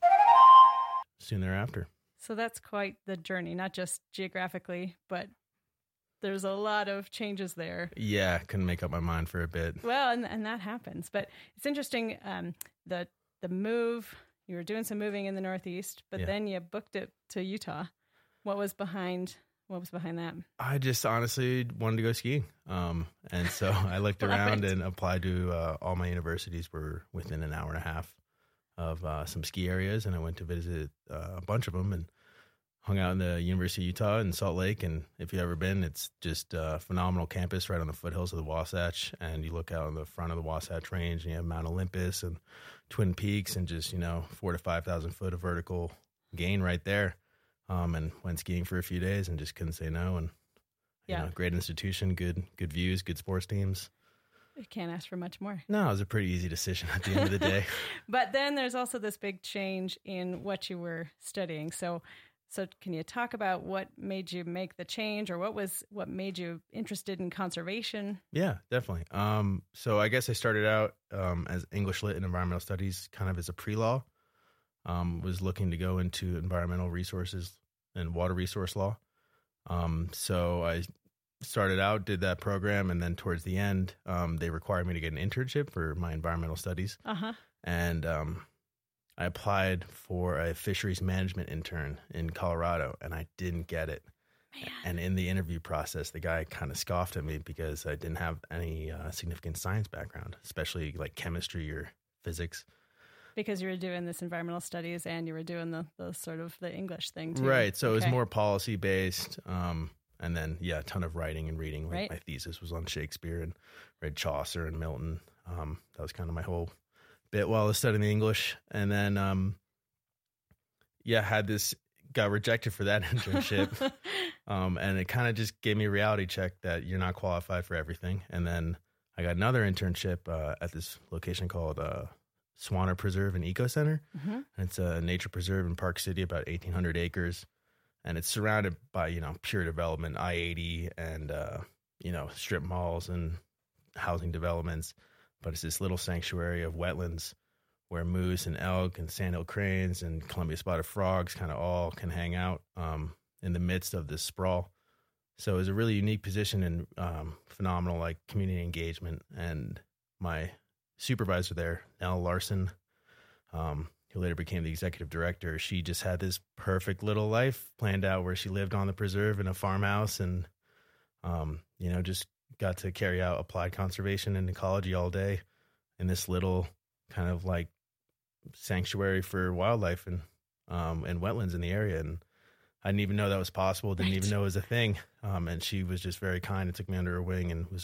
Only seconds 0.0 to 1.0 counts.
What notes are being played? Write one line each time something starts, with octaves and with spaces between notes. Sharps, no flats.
F5
G5
G#5
A#5
C6